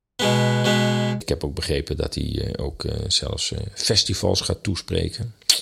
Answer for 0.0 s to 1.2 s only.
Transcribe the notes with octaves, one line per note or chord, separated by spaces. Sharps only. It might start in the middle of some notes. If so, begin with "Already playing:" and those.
B2 G#3 B3
B2 G#3 B3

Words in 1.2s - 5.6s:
Ik heb ook begrepen dat hij ook zelfs festivals gaat toespreken.